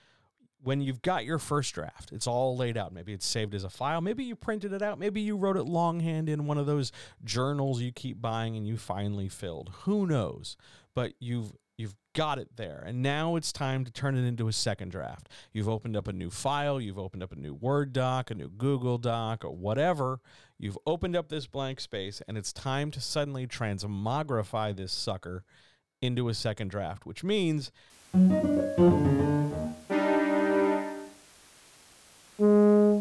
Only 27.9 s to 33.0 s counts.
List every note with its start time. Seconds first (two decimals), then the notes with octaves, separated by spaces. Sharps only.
28.14 F#3
28.30 D#4
28.43 D4
28.57 C#5
28.78 F3
28.90 D3
29.05 C#3
29.19 D3
29.51 D#2
29.90 G3 D4 D#4
32.41 G#3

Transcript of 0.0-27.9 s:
When you've got your first draft, it's all laid out. Maybe it's saved as a file. Maybe you printed it out. Maybe you wrote it longhand in one of those journals you keep buying and you finally filled. Who knows? But you've got it there. And now it's time to turn it into a second draft. You've opened up a new file, you've opened up a new Word doc, a new Google doc, or whatever. You've opened up this blank space, and it's time to suddenly transmogrify this sucker into a second draft, which means